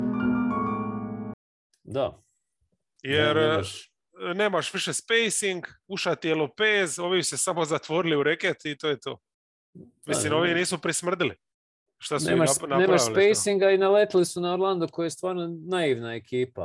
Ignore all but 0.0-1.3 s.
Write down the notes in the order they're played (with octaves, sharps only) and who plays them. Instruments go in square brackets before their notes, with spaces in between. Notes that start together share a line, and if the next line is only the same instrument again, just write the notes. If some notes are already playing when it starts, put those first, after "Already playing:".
Already playing: [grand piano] B1 B2 G#3
D6
B1 B2 G#3 F6
D6
B1 A2 G#3 C#6
D6